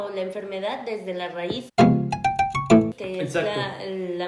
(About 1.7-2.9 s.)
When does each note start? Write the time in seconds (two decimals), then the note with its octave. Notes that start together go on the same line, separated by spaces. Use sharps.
1.78 C#2 C3 F3 G#3 B3 F5
2.13 G#5
2.25 G5
2.39 G5
2.55 C#6
2.70 A2 E3 A3 D6